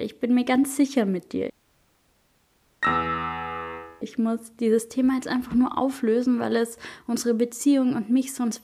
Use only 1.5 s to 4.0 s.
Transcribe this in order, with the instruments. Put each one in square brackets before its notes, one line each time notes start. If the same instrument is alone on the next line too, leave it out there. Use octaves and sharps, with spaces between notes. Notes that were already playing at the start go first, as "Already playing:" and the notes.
[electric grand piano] E2 E6 A#6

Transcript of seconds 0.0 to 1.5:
Ich bin mir ganz sicher mit dir.